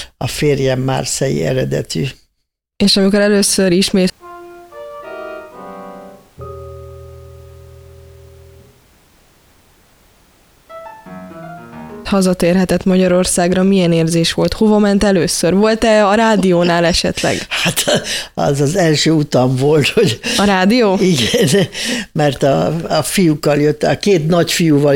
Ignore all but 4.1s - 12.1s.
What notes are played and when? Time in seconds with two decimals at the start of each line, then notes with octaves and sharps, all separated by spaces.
4.22 F4
4.71 A#4 D5
5.03 A3 E4 F#4 G4 A#4 D#5
5.52 C#3 F#3 G3 B3 C4 F#4
6.38 E2 B2 G4 G#4 C#5 D#6
10.70 E5
10.85 A5
11.06 F#2
11.30 E3
11.43 F5
11.57 A#2
11.72 D#2
11.89 G#3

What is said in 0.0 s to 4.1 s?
a férjem Marseille eredetű. És amikor először ismét